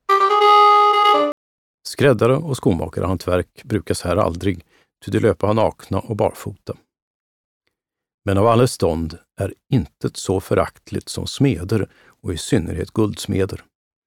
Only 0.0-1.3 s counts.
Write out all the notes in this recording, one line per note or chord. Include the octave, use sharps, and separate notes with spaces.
G4
G4
G#4
G#4
G#4
G#4
D4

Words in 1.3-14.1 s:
Skräddare och skomakarhantverk brukas här aldrig, ty de löpa nakna och barfota. Men av alla stånd är intet så föraktligt som smeder och i synnerhet guldsmeder,